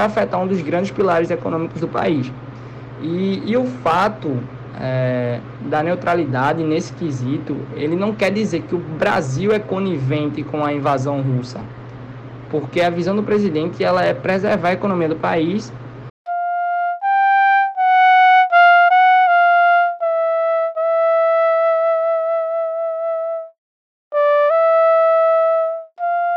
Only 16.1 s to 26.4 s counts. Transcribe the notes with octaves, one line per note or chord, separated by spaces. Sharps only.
F5
G5
F#5
F5
F#5
F5
E5
E5
D5
E5
F5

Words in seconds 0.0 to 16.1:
afetar um dos grandes pilares econômicos do país. E, e o fato é, da neutralidade nesse quesito, ele não quer dizer que o Brasil é conivente com a invasão russa, porque a visão do presidente ela é preservar a economia do país